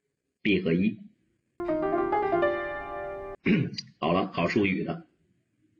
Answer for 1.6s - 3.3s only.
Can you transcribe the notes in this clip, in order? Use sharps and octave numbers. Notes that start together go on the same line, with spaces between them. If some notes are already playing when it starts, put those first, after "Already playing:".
Already playing: F4
D#4
G4
F4
G4
G#4
G4
F4
D5